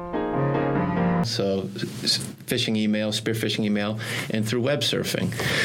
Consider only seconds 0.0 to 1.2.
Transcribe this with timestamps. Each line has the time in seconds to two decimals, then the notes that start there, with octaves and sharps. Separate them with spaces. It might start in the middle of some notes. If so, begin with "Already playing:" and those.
Already playing: F3
0.13 A#3 D#4 G#4
0.33 C#3 F3
0.54 A#3 D#4 G#4
0.75 G2 F3
0.96 G3 A#3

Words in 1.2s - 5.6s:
so phishing email, spear phishing email, and through web surfing.